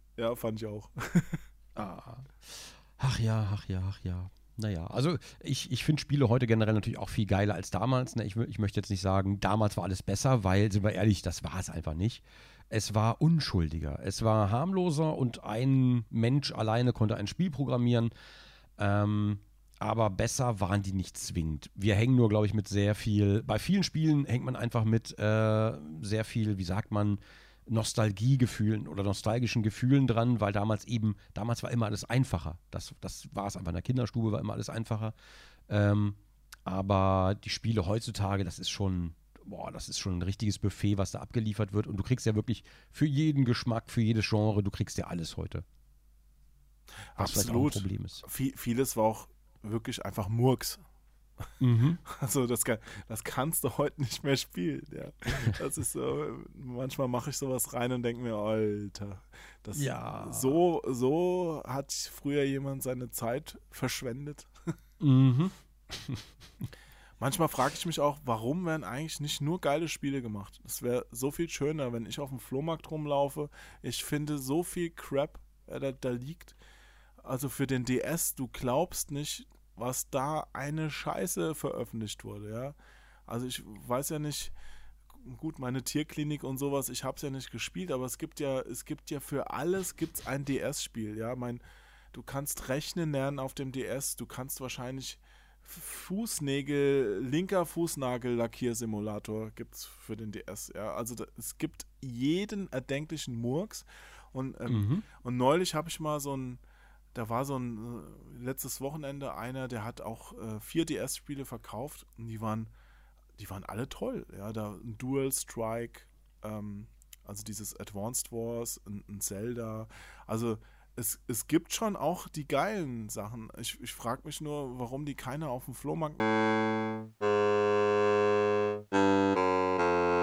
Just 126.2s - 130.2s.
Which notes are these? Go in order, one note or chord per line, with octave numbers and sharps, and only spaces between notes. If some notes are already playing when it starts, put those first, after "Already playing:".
Already playing: A2
G#2
G2
F#2
F2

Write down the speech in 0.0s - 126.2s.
Ja, fand ich auch. Ah. Ach ja, ach ja, ach ja. Naja, also ich, ich finde Spiele heute generell natürlich auch viel geiler als damals. Ne? Ich, ich möchte jetzt nicht sagen, damals war alles besser, weil, sind wir ehrlich, das war es einfach nicht. Es war unschuldiger, es war harmloser und ein Mensch alleine konnte ein Spiel programmieren. Ähm, aber besser waren die nicht zwingend. Wir hängen nur, glaube ich, mit sehr viel, bei vielen Spielen hängt man einfach mit äh, sehr viel, wie sagt man, Nostalgiegefühlen oder nostalgischen Gefühlen dran, weil damals eben, damals war immer alles einfacher. Das, das war es einfach. In der Kinderstube war immer alles einfacher. Ähm, aber die Spiele heutzutage, das ist schon, boah, das ist schon ein richtiges Buffet, was da abgeliefert wird. Und du kriegst ja wirklich für jeden Geschmack, für jedes Genre, du kriegst ja alles heute. Was Absolut. ein Problem ist. Viel, vieles war auch wirklich einfach Murks. Mhm. Also das, kann, das kannst du heute nicht mehr spielen. Ja. Das ist so, manchmal mache ich sowas rein und denke mir, Alter, das Ja. so, so hat früher jemand seine Zeit verschwendet. Mhm. Manchmal frage ich mich auch, warum werden eigentlich nicht nur geile Spiele gemacht? Es wäre so viel schöner, wenn ich auf dem Flohmarkt rumlaufe. Ich finde so viel Crap, äh, da, da liegt. Also für den DS, du glaubst nicht, was da eine Scheiße veröffentlicht wurde, ja. Also ich weiß ja nicht, gut, meine Tierklinik und sowas, ich habe es ja nicht gespielt, aber es gibt ja, es gibt ja für alles gibt's ein DS-Spiel, ja. Mein, du kannst rechnen lernen auf dem DS, du kannst wahrscheinlich Fußnägel, linker Fußnagel-Lackiersimulator gibt es für den DS. Ja, also da, es gibt jeden erdenklichen Murks. Und, ähm, Mhm. und neulich habe ich mal so ein, da war so ein äh, letztes Wochenende einer, der hat auch äh, vier DS-Spiele verkauft und die waren, die waren alle toll. Ja, da ein Dual Strike, ähm, also dieses Advanced Wars, ein, ein Zelda. Also es, es gibt schon auch die geilen Sachen. Ich, ich frage mich nur, warum die keiner auf dem Flohmarkt